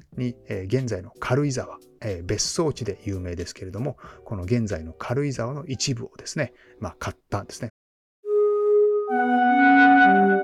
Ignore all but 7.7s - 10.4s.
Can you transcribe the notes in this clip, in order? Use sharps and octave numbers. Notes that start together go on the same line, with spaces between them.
G#4
B3 F#5
C#4
G3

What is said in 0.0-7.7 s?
に、え、現在の軽井沢、え、別荘地で有名ですけれども、この現在の軽井沢の一部をですね、まあ買ったんですね。